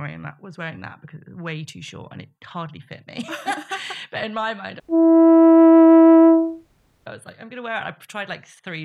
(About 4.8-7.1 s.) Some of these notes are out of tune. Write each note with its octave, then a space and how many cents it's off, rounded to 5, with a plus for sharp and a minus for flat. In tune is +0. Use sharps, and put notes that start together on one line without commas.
E4 -10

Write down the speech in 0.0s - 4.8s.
wearing that. Was wearing that because it was way too short and it hardly fit me. but in my mind,